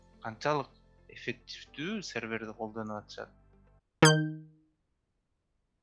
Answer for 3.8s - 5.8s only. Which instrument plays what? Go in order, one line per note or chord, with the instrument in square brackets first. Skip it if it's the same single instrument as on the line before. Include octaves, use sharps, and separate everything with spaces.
[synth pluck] D#3 G6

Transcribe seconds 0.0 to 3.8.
канчалык эффективдүү серверди колдонуп атышат.